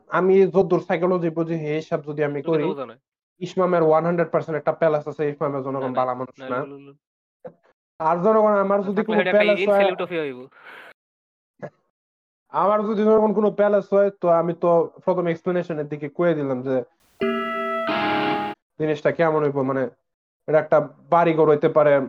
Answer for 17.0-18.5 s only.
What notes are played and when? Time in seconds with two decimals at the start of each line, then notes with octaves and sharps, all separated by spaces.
17.21 A#3 G4 E5
17.89 G#3 D#4 F4 G#4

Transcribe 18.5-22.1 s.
জিনিসটা কেমন হইব? মানে এটা একটা বাড়ি ঘর হইতে পারে